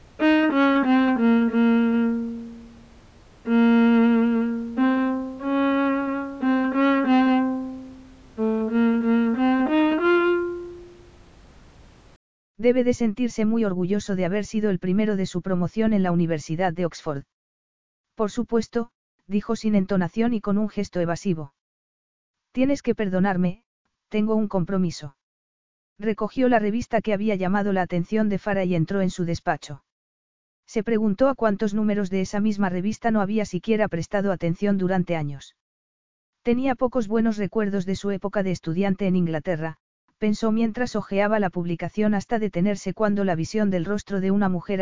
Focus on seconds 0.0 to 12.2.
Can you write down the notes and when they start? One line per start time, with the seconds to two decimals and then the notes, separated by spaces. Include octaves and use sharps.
0.20 D#4
0.53 C#4
0.86 C4
1.19 A#3
1.51 A#3
3.47 A#3
4.78 C4
5.43 C#4
6.42 C4
6.74 C#4
7.07 C4
8.38 A3
8.71 A#3
9.04 A#3
9.37 C4
9.69 D#4
10.01 F4